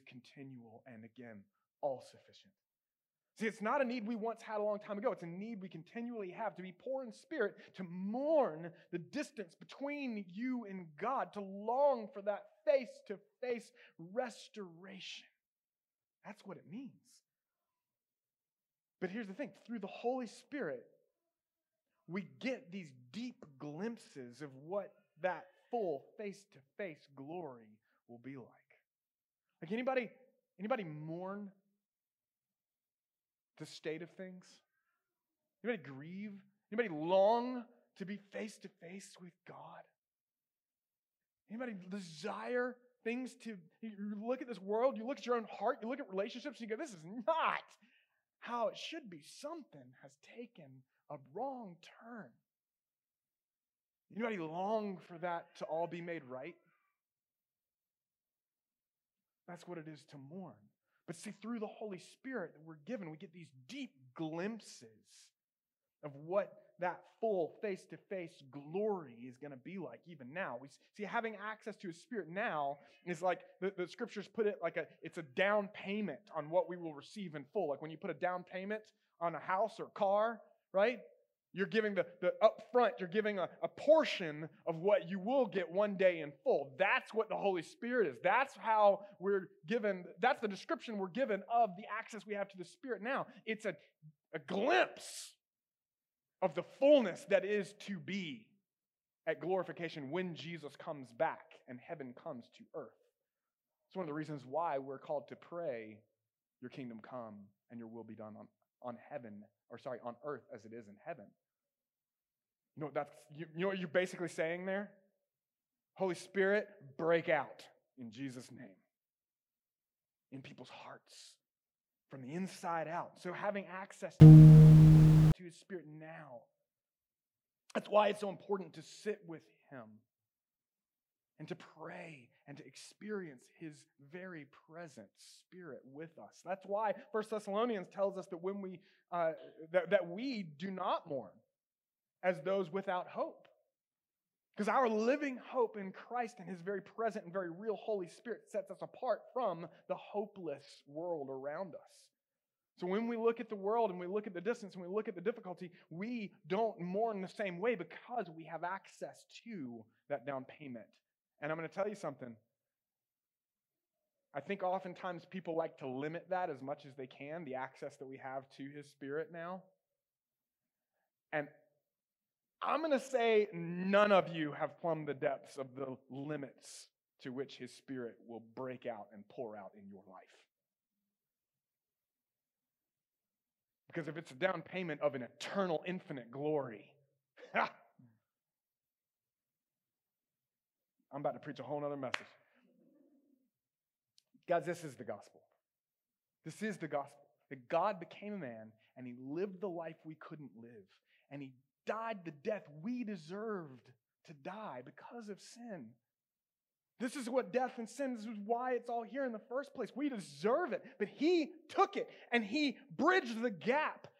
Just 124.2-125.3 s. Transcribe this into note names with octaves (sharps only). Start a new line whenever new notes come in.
D#3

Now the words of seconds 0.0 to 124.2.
continual and again, all sufficient. See, it's not a need we once had a long time ago. It's a need we continually have to be poor in spirit, to mourn the distance between you and God, to long for that face to face restoration. That's what it means. But here's the thing through the Holy Spirit, we get these deep glimpses of what that full face to face glory will be like. Like anybody, anybody mourn the state of things? Anybody grieve? Anybody long to be face to face with God? Anybody desire things to you look at this world, you look at your own heart, you look at relationships, and you go, this is not how it should be. Something has taken a wrong turn. Anybody long for that to all be made right? That's what it is to mourn. But see, through the Holy Spirit that we're given, we get these deep glimpses of what that full face to face glory is going to be like even now. We see having access to his spirit now is like the, the scriptures put it like a it's a down payment on what we will receive in full. Like when you put a down payment on a house or car, right? You're giving the, the upfront, you're giving a, a portion of what you will get one day in full. That's what the Holy Spirit is. That's how we're given, that's the description we're given of the access we have to the Spirit now. It's a, a glimpse of the fullness that is to be at glorification when Jesus comes back and heaven comes to earth. It's one of the reasons why we're called to pray, Your kingdom come and your will be done on, on heaven, or sorry, on earth as it is in heaven. You know, that's, you, you know what you're basically saying there? Holy Spirit, break out in Jesus' name in people's hearts from the inside out. So, having access